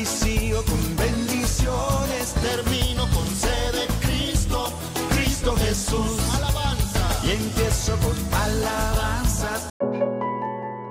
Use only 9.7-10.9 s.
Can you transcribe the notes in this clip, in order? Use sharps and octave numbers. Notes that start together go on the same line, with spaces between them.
B2 G#3 B3 C#5
C#5
B5
A5
A5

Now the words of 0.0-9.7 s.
y sigo con bendiciones, Termino con sed de Cristo. Jesús. Alabanza. Y empiezo con alabanzas